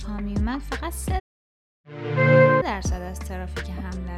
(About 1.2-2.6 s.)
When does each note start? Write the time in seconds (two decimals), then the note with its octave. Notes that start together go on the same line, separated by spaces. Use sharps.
1.84 A#2 D3
2.18 C5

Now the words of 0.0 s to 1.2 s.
ها می فقط 3